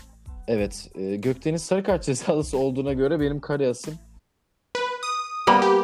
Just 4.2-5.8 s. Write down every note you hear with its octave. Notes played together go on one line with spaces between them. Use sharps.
B4
D#6
G3 A#3 B3
G4